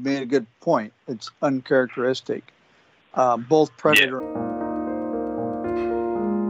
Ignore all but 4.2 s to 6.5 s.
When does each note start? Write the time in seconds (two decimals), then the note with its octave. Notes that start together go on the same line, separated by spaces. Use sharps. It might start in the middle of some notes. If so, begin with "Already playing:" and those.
Already playing: A#3 D#4 C5
4.35 A#2
4.61 D#4
4.87 C5
5.13 A#3
5.38 A#2
5.64 F4
5.90 A#4
6.15 G#3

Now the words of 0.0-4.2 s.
made a good point. It's uncharacteristic. Uh, both predator